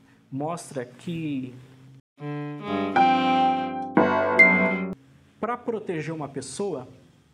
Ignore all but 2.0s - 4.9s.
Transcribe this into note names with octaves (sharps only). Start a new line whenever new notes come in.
D3
G2 G#3
G2 F3 C4 G5
G1 F#4
F#2 F#3 G3 C7